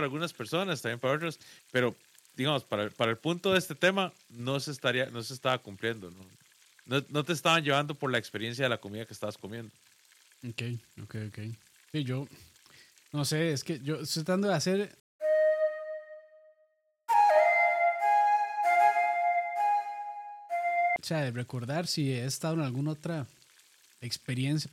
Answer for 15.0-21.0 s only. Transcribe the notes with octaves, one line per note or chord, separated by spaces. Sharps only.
D#5
A#5
G#5
D#5
F5
G#5
F5
G#5
F5
G#5
F5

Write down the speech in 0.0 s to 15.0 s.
algunas personas, está bien para otras, pero digamos, para, para el punto de este tema no se, estaría, no se estaba cumpliendo, ¿no? No, te estaban llevando por la experiencia de la comida que estabas comiendo. Ok, ok, ok. Sí, yo no sé, es que yo estoy tratando de hacer,